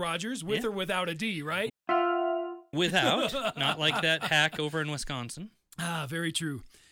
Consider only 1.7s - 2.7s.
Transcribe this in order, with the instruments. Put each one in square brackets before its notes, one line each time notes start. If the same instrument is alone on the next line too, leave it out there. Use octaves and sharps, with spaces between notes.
[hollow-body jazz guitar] F4 [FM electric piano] E5 F#5 F6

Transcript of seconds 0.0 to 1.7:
Rogers, with Yeah. or without a D, right?